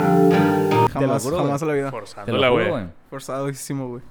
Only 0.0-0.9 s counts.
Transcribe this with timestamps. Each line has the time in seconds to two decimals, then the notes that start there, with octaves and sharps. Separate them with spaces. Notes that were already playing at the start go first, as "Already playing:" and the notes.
Already playing: F2 D3 G3 D4
0.31 G2 D#3 G3
0.71 A#2 D#4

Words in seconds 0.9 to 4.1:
lo Jamás, juro, jamás en la vida. Te lo Forzándola, juro, güey. güey. Forzadísimo, güey.